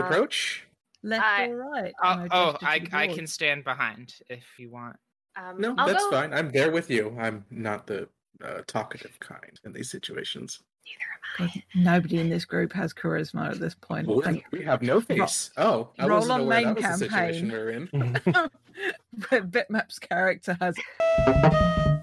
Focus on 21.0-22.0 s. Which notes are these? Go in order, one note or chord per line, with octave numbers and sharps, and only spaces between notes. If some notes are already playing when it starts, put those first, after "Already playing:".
Already playing: E5
B2
C3
C#3
D#3
E3 D#5
F3
D#3
D3